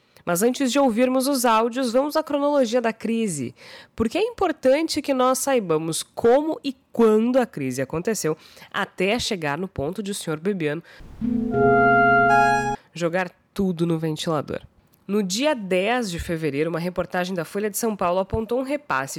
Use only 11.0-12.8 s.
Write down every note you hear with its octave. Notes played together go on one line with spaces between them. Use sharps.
A3 B3
C3 G#4 F5
G#5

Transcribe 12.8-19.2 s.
jogar tudo no ventilador. No dia 10 de fevereiro, uma reportagem da Folha de São Paulo apontou um repasse